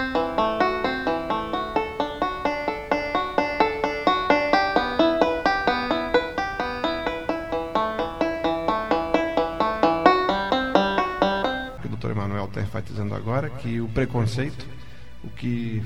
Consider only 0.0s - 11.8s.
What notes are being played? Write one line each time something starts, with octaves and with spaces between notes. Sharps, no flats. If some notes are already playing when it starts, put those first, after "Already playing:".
Already playing: C4
E3
A3
F#4
C4
E3
A3
F#4
A4
D4
F#4
D4
A4
D4
F#4
D4
A4
D4
F#4
D4
G4
B3
E4
B4
G4
B3
E4
B4
G4
B3
E4
B4
E4
E3
A3
E3
E4
E3
A3
E3
E4
E3
A3
E3
F#4
G3
C4
G3
F#4
G3
C4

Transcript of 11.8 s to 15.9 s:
o que o doutor Emanuel está enfatizando agora, que o preconceito, o que